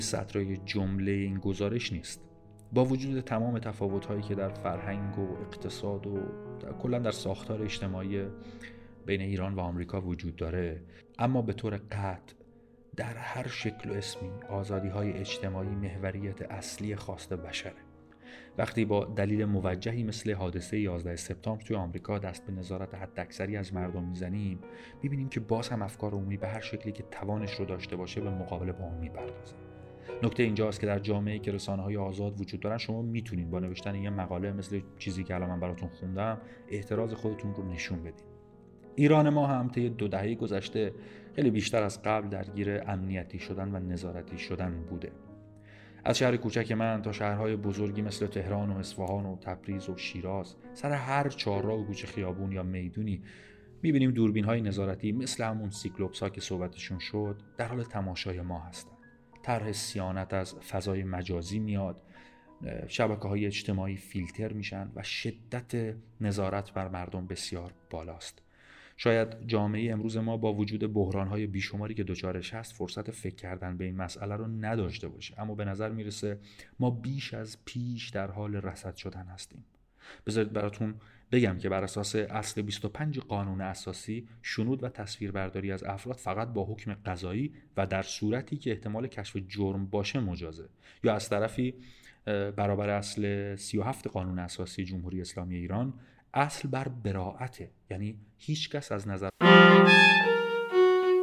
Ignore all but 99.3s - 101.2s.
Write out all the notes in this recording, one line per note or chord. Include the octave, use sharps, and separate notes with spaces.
F3 G3
G#5 A5
A#4
F#4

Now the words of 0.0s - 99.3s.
سطرای جمله این گزارش نیست. با وجود تمام تفاوت‌هایی که در فرهنگ و اقتصاد و کلا در ساختار اجتماعی بین ایران و آمریکا وجود داره اما به طور قطع در هر شکل و اسمی آزادی های اجتماعی محوریت اصلی خواست بشره. وقتی با دلیل موجهی مثل حادثه 11 سپتامبر توی آمریکا دست به نظارت حداکثری از مردم می‌زنیم می‌بینیم که باز هم افکار عمومی به هر شکلی که توانش رو داشته باشه به مقابله با اون می‌پردازه. نکته اینجاست که در جامعه که رسانه های آزاد وجود دارن شما می‌تونید با نوشتن یه مقاله مثل چیزی که الان من براتون خوندم اعتراض خودتون رو نشون بدین. ایران ما هم طی دو دهه گذشته خیلی بیشتر از قبل درگیر امنیتی شدن و نظارتی شدن بوده. از شهر کوچک من تا شهرهای بزرگی مثل تهران و اصفهان و تبریز و شیراز سر هر چهارراه و کوچه خیابون یا می‌دونی می‌بینیم دوربین های نظارتی مثل همون سیکلوپس ها که صحبتشون شد در حال تماشای ما هستن. طرح سیانت از فضای مجازی میاد شبکه های اجتماعی فیلتر میشن و شدت نظارت بر مردم بسیار بالاست. شاید جامعه امروز ما با وجود بحرانهای بیشماری که دچارش هست فرصت فکر کردن به این مسئله رو نداشته باشه. اما به نظر می‌رسه ما بیش از پیش در حال رسد شدن هستیم. بذارید براتون بگم که بر اساس اصل 25 قانون اساسی شنود و تصویربرداری از افراد فقط با حکم قضایی و در صورتی که احتمال کشف جرم باشه مجازه. یا از طرفی برابر اصل 37 قانون اساسی جمهوری اسلامی ایران اصل بر براعته. یعنی هیچکس از نظر